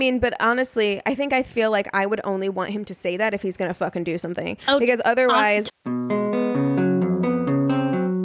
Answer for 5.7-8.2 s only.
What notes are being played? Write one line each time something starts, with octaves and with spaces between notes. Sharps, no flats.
B2
G#3
B3
C#3
F#3
F2
B3
C#3
C4
F#3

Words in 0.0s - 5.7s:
mean, but honestly, I think I feel like I would only want him to say that if he's gonna fucking do something. Oh, because um, otherwise,